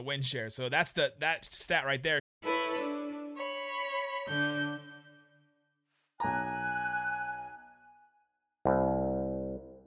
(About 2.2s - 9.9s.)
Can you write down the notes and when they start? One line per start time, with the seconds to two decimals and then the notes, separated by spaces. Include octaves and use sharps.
2.43 E4 A4 B4 C#5
2.79 D4
3.36 C#5 B5
4.27 D3 G6
6.20 B1 G#5 A#5 F#6
8.65 C2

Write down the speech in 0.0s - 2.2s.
win share. So that's the that stat right there